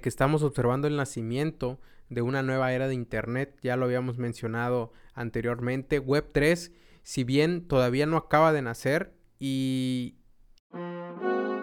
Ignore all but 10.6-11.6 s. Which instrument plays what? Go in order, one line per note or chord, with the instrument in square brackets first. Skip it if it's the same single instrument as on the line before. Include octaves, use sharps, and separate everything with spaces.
[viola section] F3
[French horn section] G#3 A#3 C4 [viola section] F#4